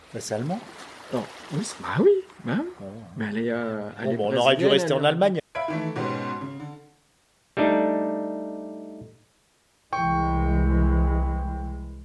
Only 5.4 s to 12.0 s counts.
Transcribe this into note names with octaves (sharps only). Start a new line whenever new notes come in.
E5 F5 B5 G#6 D7
D#3 E3 A3
G#2 B2 G#3 B3 C#4 G4
C#3
D3
G3 A3 D4 D#4
C2 E3 G#3 G5 C#6